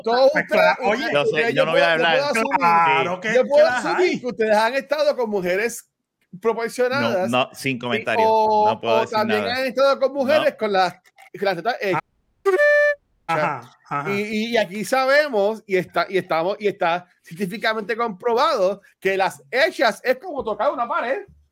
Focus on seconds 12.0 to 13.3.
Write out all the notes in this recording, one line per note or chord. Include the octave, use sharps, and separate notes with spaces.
G4
F#4
D5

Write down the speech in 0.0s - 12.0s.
todos pues, ustedes- oye, Yo sé, yo no voy a puedo- hablar. puedo asumir- claro que, Yo que puedo las asumir que ustedes han estado con mujeres proporcionadas. no, sin comentarios. O, no puedo o decir también nada. han estado con mujeres No. con las, con las tetas hechas.